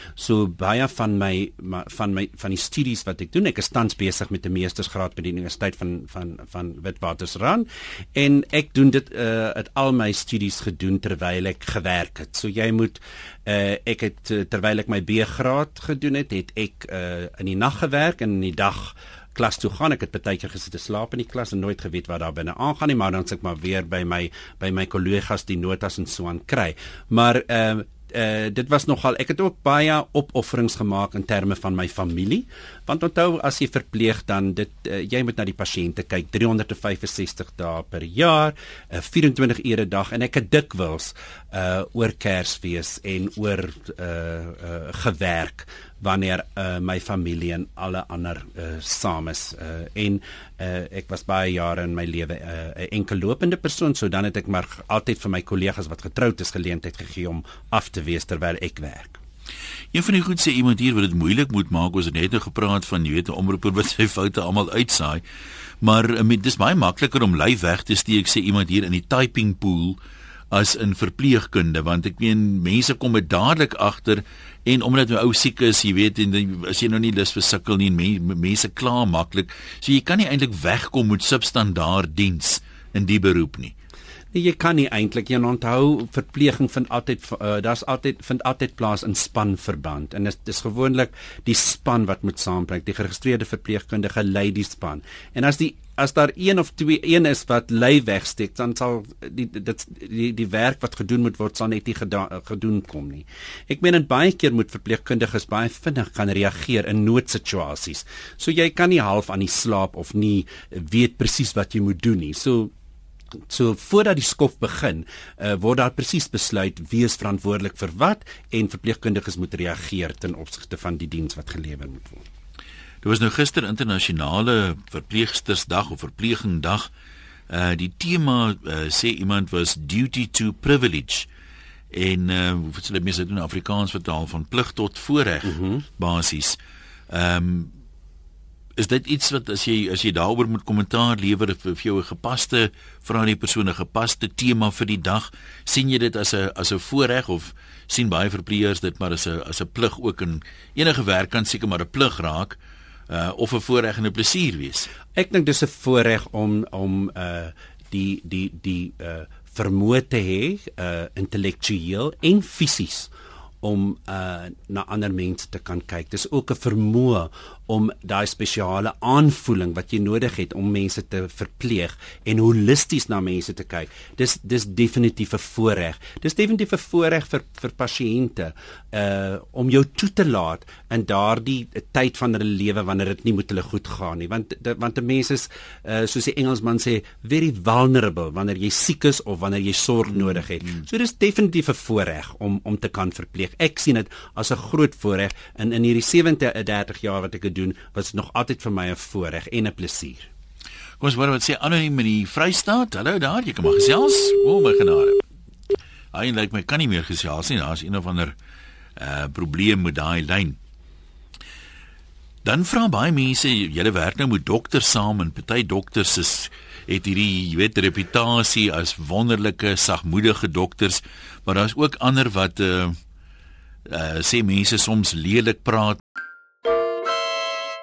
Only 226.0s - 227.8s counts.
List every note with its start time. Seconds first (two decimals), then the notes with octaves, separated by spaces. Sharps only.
226.16 F6 G6
226.65 F4 A#4 E5 D6
227.06 C#5 E5 C6 E6 F6 G6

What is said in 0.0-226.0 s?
So baie van my van my van die studies wat ek doen, ek is tans besig met 'n meestersgraad by die Universiteit van van van Witwatersrand en ek doen dit uh het al my studies gedoen terwyl ek gewerk het. So jy moet uh ek het terwyl ek my B-graad gedoen het, het ek uh in die nag gewerk en in die dag klas toe gaan. Ek het baie keer gesit te slaap in die klas en nooit geweet wat daar binne aangaan nie, maar dan sit ek maar weer by my by my kollegas die notas en so aan kry. Maar ehm uh, uh, dit was nogal ek het ook baie opofferings gemaak in terme van my familie want onthou as jy verpleeg dan dit uh, jy moet na die pasiënte kyk 365 dae per jaar uh, 24 ure 'n dag en ek het dikwels uh, oor Kersfees en oor uh, uh, gewerk wanneer uh, my familie en alle ander uh, saam is uh, en uh, ek was baie jare in my lewe 'n uh, enkel lopende persoon so dan het ek maar altyd vir my kollegas wat getroud is geleentheid gegee om af te wees terwyl ek werk. Een van die goed sê iemand hier wat dit moeilik moet maak het net nou gepraat van jy weet 'n omroeper wat sy foute almal uitsaai. Maar uh, dis baie makliker om lyf weg te steek sê iemand hier in die typing pool as in verpleegkunde want ek meen mense kom dit dadelik agter en omdat my ou siek is, jy weet en as jy nou nie lus vir sukkel nie, mense kla maklik. So jy kan nie eintlik wegkom met substandaard diens in die beroep nie. Nee, jy kan nie eintlik jy onthou verpleging vind altyd uh, daar's altyd vind altyd plaas in spanverband en dit is, is gewoonlik die span wat moet saamwerk die geregistreerde verpleegkundige lei die span en as die as daar een of twee een is wat lei wegsteek dan sal die dit die die werk wat gedoen moet word sal net nie gedoen kom nie. Ek meen dit baie keer moet verpleegkundiges baie vinnig kan reageer in noodsituasies. So jy kan nie half aan die slaap of nie weet presies wat jy moet doen nie. So So voordat die skof begin, uh, word daar presies besluit wie is verantwoordelik vir wat en verpleegkundiges moet reageer ten opsigte van die diens wat gelewer moet word. Dit was nou gister internasionale verpleegstersdag of verplegingdag. Uh die tema uh, sê iemand was duty to privilege en uh wat sê mense in Afrikaans vertaal van plig tot voorreg mm -hmm. basies. Ehm um, is dit iets wat as jy as jy daaroor moet kommentaar lewer vir jou 'n gepaste vra die persoon 'n gepaste tema vir die dag sien jy dit as 'n as 'n voorreg of sien baie verpleegers dit maar as 'n as 'n plig ook in enige werk kan seker maar 'n plig raak uh, of 'n voorreg en 'n plesier wees. Ek dink dis 'n voorreg om om uh die die die uh vermoë te hê uh intellektueel en fisies om uh na ander mense te kan kyk. Dis ook 'n vermoë om daai spesiale aanvoeling wat jy nodig het om mense te verpleeg en holisties na mense te kyk. Dis dis definitief 'n voorreg. Dis definitief 'n voorreg vir vir pasiënte uh om jou toe te laat in daardie tyd van hulle lewe wanneer dit nie met hulle goed gaan nie. Want de, want 'n mens is uh soos die Engelsman sê very vulnerable wanneer jy siek is of wanneer jy sorg nodig het. Mm. So dis definitief 'n voorreg om om te kan verpleeg. Ek sien dit as 'n groot voorreg in in hierdie 37 jaar wat ek doen, was nog altyd vir my 'n voorreg en 'n plesier. Kom ons hoor wat sê anoniem in die Vrystaat. Hallo daar, jy kan maar gesels. O, my genade. Hy lyk my kan nie meer gesels nie. Daar's een of ander uh probleem met daai lyn. Dan vra baie mense, julle werk nou met dokters saam en party dokters is het hierdie, jy weet, reputasie as wonderlike, sagmoedige dokters, maar daar's ook ander wat uh uh sê mense soms lelik praat